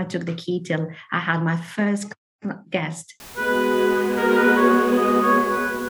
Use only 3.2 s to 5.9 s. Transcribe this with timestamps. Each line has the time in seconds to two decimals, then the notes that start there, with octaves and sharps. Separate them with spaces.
3.37 G#3 B3 F#4 B4
4.17 A#4
4.29 A#4
4.37 B4
4.57 C#5
4.96 D#5
5.23 C#5
5.49 B4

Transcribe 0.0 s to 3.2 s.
I took the key till I had my first guest